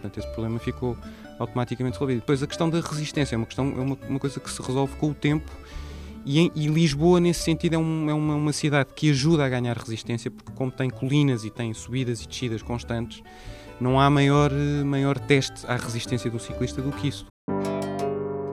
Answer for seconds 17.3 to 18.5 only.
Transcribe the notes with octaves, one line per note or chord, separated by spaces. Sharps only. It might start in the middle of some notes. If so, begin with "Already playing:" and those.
G1 G2 G3
E3
F3
C#3